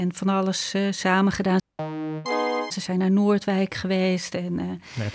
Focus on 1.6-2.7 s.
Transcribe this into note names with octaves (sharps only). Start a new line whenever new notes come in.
D#3
B3 D#4 G#4 C6